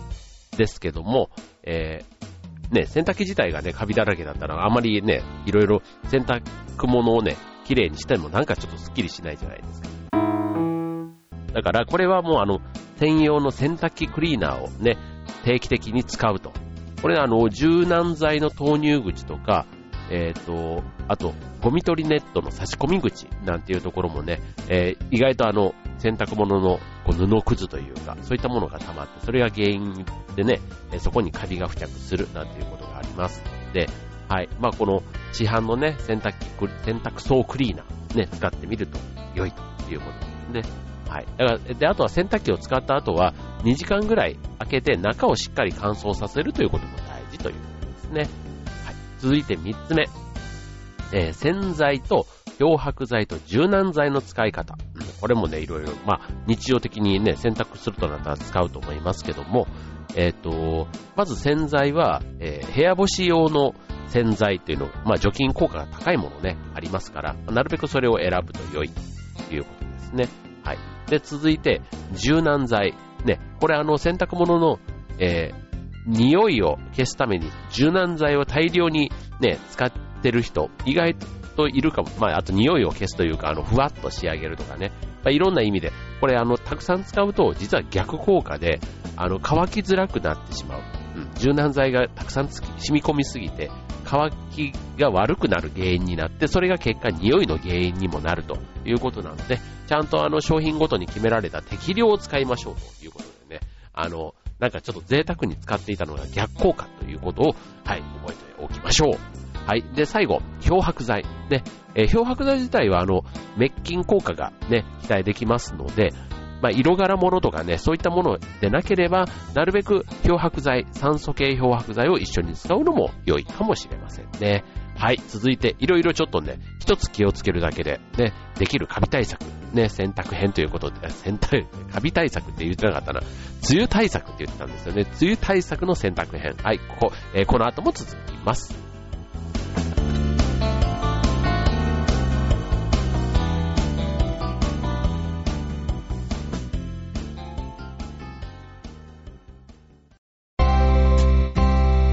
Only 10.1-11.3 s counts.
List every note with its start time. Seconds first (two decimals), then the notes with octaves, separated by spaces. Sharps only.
10.13 G#2 E4
10.55 E3